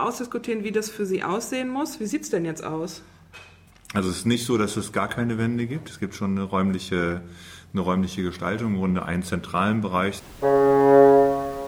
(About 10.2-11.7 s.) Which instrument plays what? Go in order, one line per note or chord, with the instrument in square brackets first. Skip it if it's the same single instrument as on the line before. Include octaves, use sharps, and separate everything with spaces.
[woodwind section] C#3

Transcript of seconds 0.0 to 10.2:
ausdiskutieren, wie das für sie aussehen muss. Wie sieht's denn jetzt aus? Also es ist nicht so, dass es gar keine Wände gibt. Es gibt schon eine räumliche, eine räumliche Gestaltung, im Grunde einen zentralen Bereich,